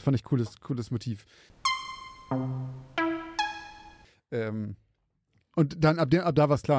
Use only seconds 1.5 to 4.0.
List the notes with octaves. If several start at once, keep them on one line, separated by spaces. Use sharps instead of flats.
C6
C3
E4
G#5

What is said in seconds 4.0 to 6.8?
Ähm, und dann ab, dem, ab da war es klar.